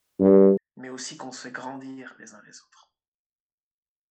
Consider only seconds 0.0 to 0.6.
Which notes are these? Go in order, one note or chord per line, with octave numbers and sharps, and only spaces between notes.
G2